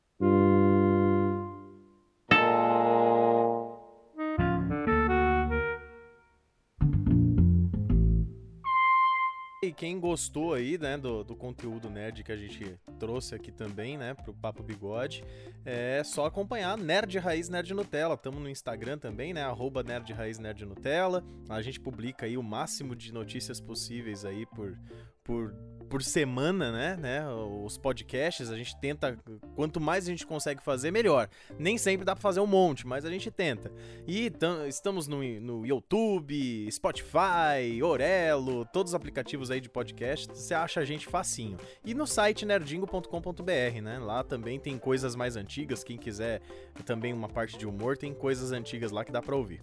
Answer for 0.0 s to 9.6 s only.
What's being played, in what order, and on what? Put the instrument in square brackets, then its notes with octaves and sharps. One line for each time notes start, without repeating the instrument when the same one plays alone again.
[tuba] G2 [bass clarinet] F4
[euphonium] A#2 [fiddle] G#3 A#4 [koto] A4
[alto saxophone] D#4
[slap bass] D1 F3 C#4 [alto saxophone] F4
[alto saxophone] D3
[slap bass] D2 A#3 [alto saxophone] A4
[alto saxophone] F#4
A#4
[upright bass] D3 B3
G2
A#1 F2
F2
G#2
A1
[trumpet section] C6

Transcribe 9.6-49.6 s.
E quem gostou aí, né, do, do conteúdo nerd que a gente trouxe aqui também, né, pro Papo Bigode, é só acompanhar Nerd Raiz Nerd Nutella. Tamo no Instagram também, né, arroba Nerd Raiz Nerd Nutella. A gente publica aí o máximo de notícias possíveis aí por, por, por semana, né, né, os podcasts. A gente tenta, quanto mais a gente consegue fazer, melhor. Nem sempre dá pra fazer um monte, mas a gente tenta. E estamos no, no YouTube, Spotify, Orelo, todos os aplicativos aí de podcast, você acha a gente facinho. E no site nerdingo.com.br, né? Lá também tem coisas mais antigas, quem quiser também uma parte de humor, tem coisas antigas lá que dá pra ouvir.